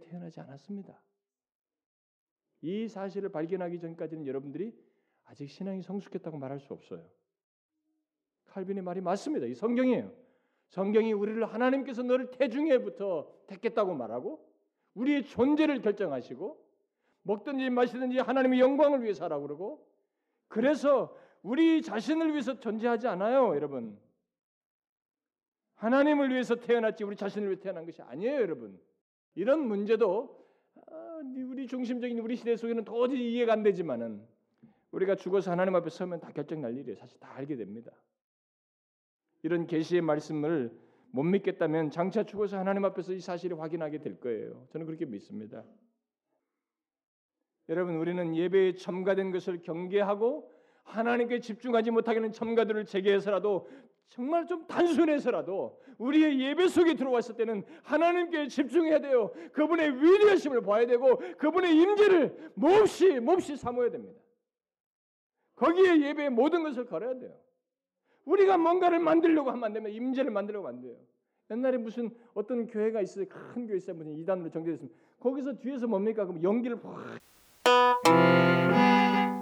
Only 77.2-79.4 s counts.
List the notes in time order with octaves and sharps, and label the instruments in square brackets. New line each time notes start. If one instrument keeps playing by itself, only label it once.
[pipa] B3
[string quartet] C3 F3 [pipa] E3
[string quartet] G3 B3 G#4